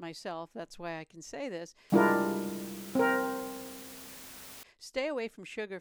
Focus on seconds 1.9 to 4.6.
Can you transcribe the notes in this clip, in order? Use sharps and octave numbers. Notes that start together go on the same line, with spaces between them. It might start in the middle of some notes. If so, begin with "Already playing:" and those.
G3 G#3 D4 E4 F4 A#4
C4 A#4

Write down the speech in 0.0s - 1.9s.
myself that's why i can say this